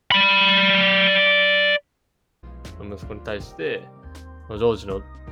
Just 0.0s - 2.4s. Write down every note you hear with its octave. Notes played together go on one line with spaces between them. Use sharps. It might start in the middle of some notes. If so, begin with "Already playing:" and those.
D5 B5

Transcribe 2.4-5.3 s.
の息子に対してジョージの